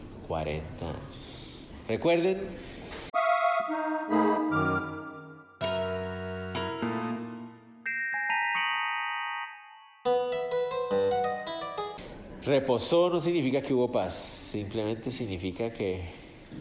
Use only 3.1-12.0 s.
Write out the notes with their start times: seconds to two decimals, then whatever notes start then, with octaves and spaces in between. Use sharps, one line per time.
3.15 E5 F5 C#6 D#6
3.70 D#4
4.10 G#2 A3 A#3 D#4 G#4 B5
4.51 F#2 D#3 D6 F6
5.61 F#2 A#4 B4 E5 F6
6.55 E4 A#4
6.82 A#2 A3 D#4
7.86 G6 A#6 C7 D7 E7
8.13 G#5 G#6 A#6
8.29 A5 A#5 B6 D#7 F7
8.55 C#6 D#6 C#7 D7 F#7
10.06 B3
10.32 E5
10.52 B4
10.71 C5
10.91 G2
11.11 F#5
11.24 D#5
11.47 E4
11.61 D5
11.78 G#4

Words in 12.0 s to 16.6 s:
Reposó no significa que hubo paz, simplemente significa que